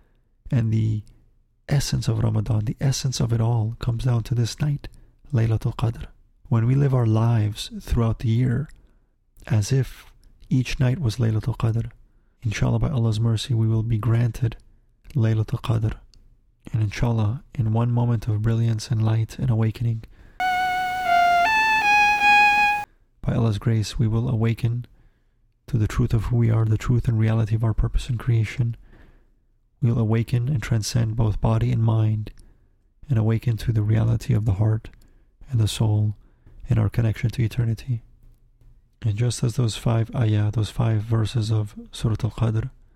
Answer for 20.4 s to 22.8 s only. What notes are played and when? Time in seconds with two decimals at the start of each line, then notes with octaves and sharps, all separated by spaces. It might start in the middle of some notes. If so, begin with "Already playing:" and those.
Already playing: F#5
21.07 F5
21.45 A5
21.84 G#5
22.21 G#5